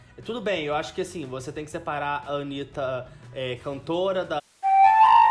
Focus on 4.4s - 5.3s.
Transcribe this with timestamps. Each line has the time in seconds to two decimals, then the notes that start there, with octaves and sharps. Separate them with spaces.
4.63 G5
4.83 A5
5.02 C6
5.07 A#5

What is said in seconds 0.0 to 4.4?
tudo bem, eu acho que assim, você tem que separar a Anitta é, cantora da